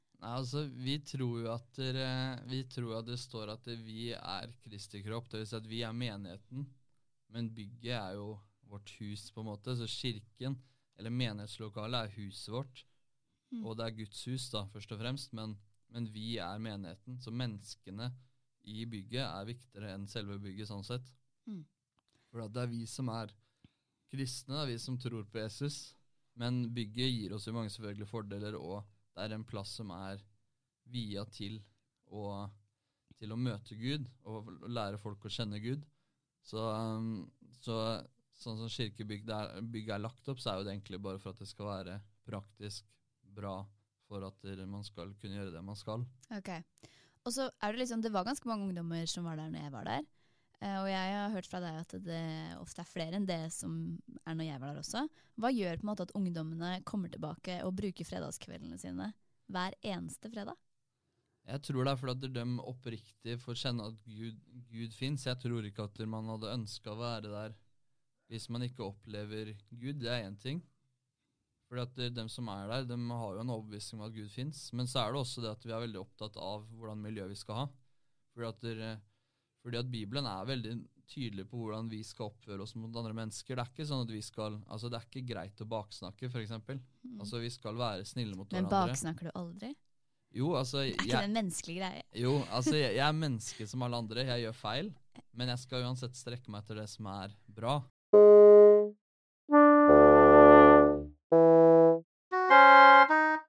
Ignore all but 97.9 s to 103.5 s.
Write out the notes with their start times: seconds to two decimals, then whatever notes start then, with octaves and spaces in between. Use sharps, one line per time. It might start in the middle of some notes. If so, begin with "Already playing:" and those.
98.14 G#3
99.51 D4
99.89 D2
101.32 E3
102.32 F#4
102.50 C#4 C5 C6
103.09 D#4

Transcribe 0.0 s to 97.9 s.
Nei, altså, vi tror jo at, vi tror at det står at vi er Kristi kropp, dvs. Si at vi er menigheten. Men bygget er jo vårt hus, på en måte. Så kirken, eller menighetslokalet, er huset vårt. Mm. Og det er Guds hus, da, først og fremst. Men, men vi er menigheten. Så menneskene i bygget er viktigere enn selve bygget, sånn sett. Mm. For at det er vi som er kristne, vi som tror på Jesus. Men bygget gir oss jo mange selvfølgelig fordeler, og det er en plass som er via til å, til å møte Gud og lære folk å kjenne Gud. Så, um, så sånn som kirkebygget er, er lagt opp, så er jo det egentlig bare for at det skal være praktisk bra for at man skal kunne gjøre det man skal. Ok. Og så er det liksom, det var ganske mange ungdommer som var der når jeg var der. Eh, og jeg har hørt fra deg at det ofte er flere enn det som er når jeg var der også. Hva gjør på en måte at ungdommene kommer tilbake og bruker fredagskveldene sine hver eneste fredag? Jeg tror det er fordi de oppriktig får kjenne at Gud, Gud fins. Jeg tror ikke at man hadde ønska å være der hvis man ikke opplever Gud. Det er én ting. Fordi at de som er der, de har jo en overbevisning om at Gud fins. Men så er det også det at vi er veldig opptatt av hvordan miljø vi skal ha. Fordi at, fordi at Bibelen er veldig tydelig på hvordan vi skal oppføre oss mot andre mennesker. Det er ikke sånn at vi skal, altså det er ikke greit å baksnakke, f.eks. Mm. Altså, vi skal være snille mot Men hverandre. baksnakker du aldri? Jo, altså, Er ikke jeg- det en menneskelig greie? jo, altså jeg, jeg er menneske som alle andre. Jeg gjør feil. Men jeg skal uansett strekke meg etter det som er bra.